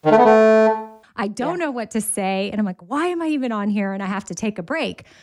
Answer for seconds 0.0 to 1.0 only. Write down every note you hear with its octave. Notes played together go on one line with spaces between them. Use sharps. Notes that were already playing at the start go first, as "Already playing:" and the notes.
D#3
A3
B3
A3